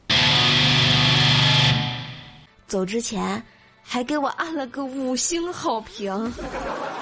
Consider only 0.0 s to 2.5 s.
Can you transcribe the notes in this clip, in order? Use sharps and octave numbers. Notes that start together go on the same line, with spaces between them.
D2 B2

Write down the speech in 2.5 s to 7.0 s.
走之前还给我按了个五星好评。